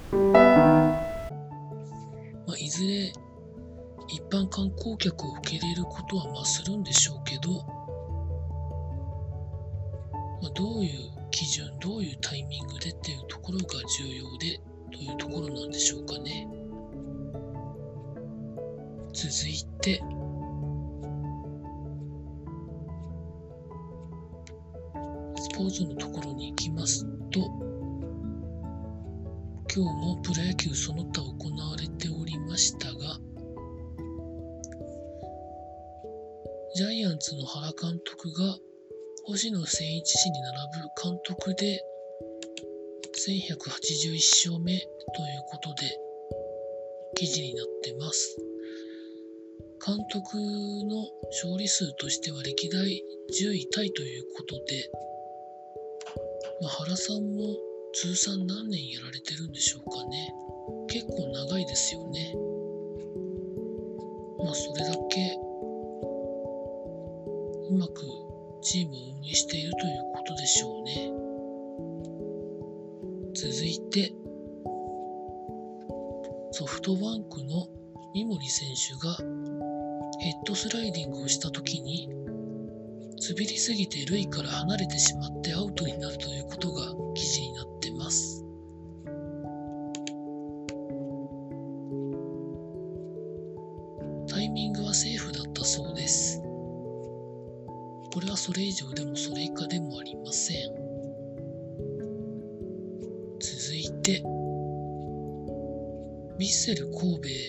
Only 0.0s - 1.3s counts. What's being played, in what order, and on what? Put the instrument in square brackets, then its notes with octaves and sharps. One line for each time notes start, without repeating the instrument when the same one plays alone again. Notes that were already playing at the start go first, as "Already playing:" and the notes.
[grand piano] G3
B3 E5
D#3